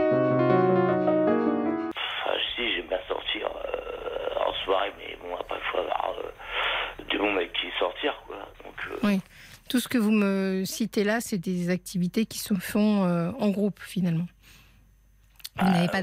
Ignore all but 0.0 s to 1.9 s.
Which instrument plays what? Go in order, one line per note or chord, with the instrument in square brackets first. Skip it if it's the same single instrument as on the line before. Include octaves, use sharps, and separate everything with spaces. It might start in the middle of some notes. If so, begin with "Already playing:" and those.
Already playing: [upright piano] D#4 [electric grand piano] F#4
[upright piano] C3
C3
[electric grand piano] F4
[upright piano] F#3 [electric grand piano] F#4
[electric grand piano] F#4
[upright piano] F#3
[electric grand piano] F4
[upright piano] D#4 [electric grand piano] F#4
[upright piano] D#4
[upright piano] A#3 [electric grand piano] G#4
[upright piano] D4
E4